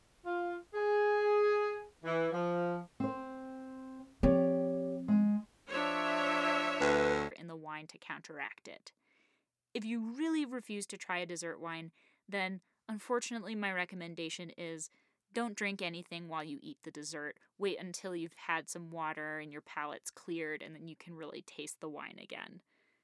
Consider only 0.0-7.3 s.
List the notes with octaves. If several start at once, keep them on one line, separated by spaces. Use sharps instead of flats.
F4
G#4
E3
F3
C4 C5
F3 C4 G4 C#5 D5
G#3
F3 D4 C#5 E5
D2 B4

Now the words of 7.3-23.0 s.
in the wine to counteract it. If you really refuse to try a dessert wine, then unfortunately, my recommendation is don't drink anything while you eat the dessert. Wait until you've had some water and your palate's cleared, and then you can really taste the wine again.